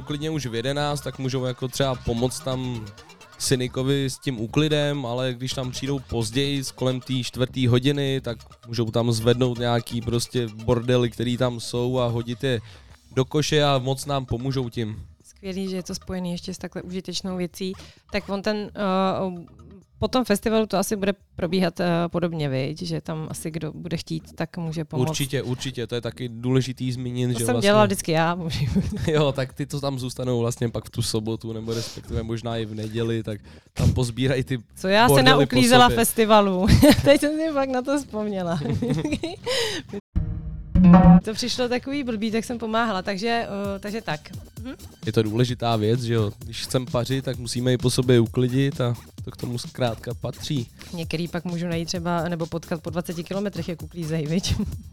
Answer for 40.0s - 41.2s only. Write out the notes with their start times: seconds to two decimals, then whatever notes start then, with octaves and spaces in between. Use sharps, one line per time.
40.16 D#3
40.75 F#3
40.84 F3
40.93 F#3
41.04 F3